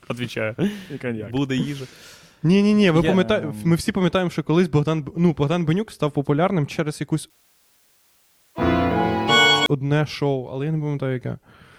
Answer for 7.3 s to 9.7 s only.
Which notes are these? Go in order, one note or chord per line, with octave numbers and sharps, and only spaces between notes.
A#1 F2 E4 F4 B4
A2 F#4 G#5 B5
D3 A#3 C#6 F#6